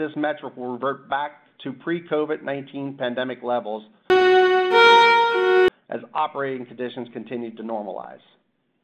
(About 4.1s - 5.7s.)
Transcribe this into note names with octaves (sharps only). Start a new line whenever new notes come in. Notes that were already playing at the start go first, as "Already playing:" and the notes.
Already playing: F#4
A#4
F#4